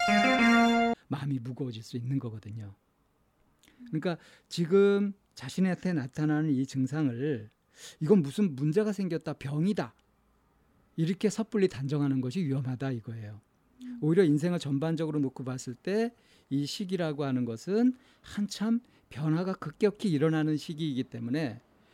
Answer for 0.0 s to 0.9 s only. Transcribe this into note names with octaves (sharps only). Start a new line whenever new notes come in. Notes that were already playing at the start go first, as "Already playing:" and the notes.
Already playing: F5
G#3
C4
A#3 F5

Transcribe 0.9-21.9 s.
마음이 무거워질 수 있는 거거든요. 그러니까 지금 자신한테 나타나는 이 증상을 이건 무슨 문제가 생겼다 병이다 이렇게 섣불리 단정하는 것이 위험하다 이거예요. 오히려 인생을 전반적으로 놓고 봤을 때 이 시기라고 하는 것은 한참 변화가 급격히 일어나는 시기이기 때문에